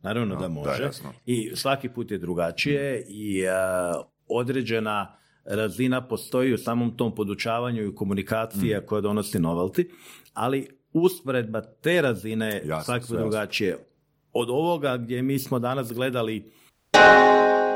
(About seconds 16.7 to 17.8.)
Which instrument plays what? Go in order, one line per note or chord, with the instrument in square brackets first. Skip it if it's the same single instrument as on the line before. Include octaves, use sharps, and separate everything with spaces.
[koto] G#3 C4 F#4